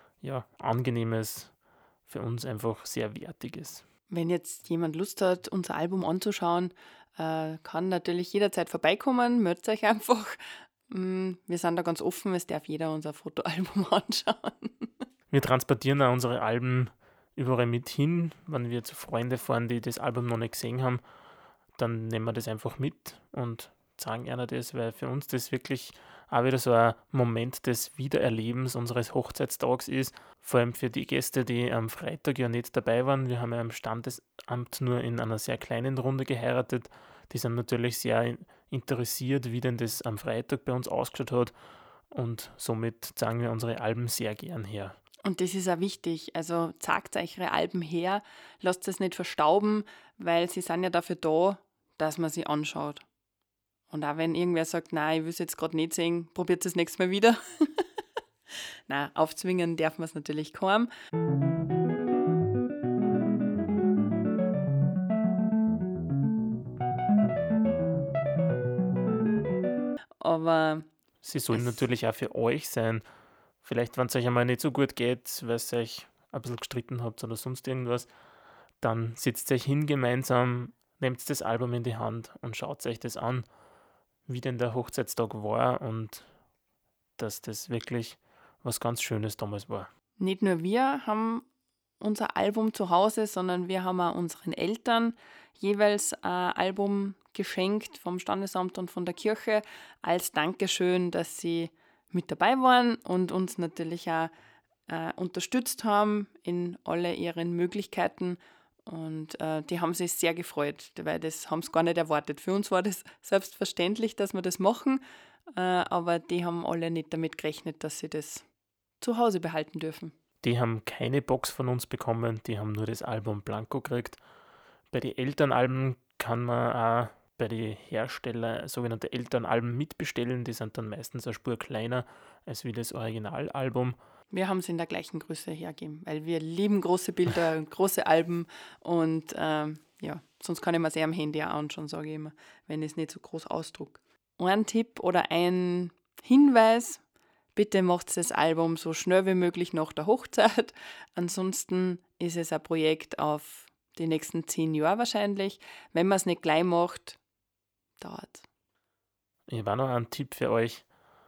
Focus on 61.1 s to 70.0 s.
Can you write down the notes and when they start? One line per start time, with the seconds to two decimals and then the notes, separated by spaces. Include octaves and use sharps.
61.13 E3 A4
61.28 C#3
61.42 E3 E4
61.56 C#2
61.70 E3 F#4
61.84 B3 G#4
61.99 B3
62.07 F#4
62.12 D4
62.27 E3
62.41 G#2
62.54 B3
62.70 D4
62.83 B2 F#4
62.98 G#3 F#4
63.12 B2 D4
63.21 G#3 E4
63.39 G#3 D4
63.55 F#2 E4
63.68 G#3 G#4
63.78 F#4
63.83 G#3
63.96 A2 D4
64.11 F#3 E4
64.25 A3 D4
64.38 F#3 C#5
64.54 C#3 D5
64.67 C#3
64.82 F#3
64.96 F#3
65.10 A3 E5
65.24 F#3
65.38 A3
65.52 A3
65.67 E2
65.81 F#3
65.95 E2
66.10 C#3
66.23 A3
66.38 B1
66.52 B1
66.65 B1
66.80 B2 F#5
66.94 B1 F#5
67.09 G#3
67.18 E5
67.23 B2
67.29 E5
67.36 E2 D5
67.50 A3
67.65 E2 C#5
67.79 E3
67.93 C#2
68.07 C#2
68.15 E5
68.22 C#2 D5
68.36 E3 C#5
68.49 B2 B4
68.65 B2
68.78 F#3
68.92 B2 B4
69.07 A3 A4
69.20 A3
69.26 G#4
69.35 D2
69.45 F#3 B4
69.63 B3 D5
69.78 D4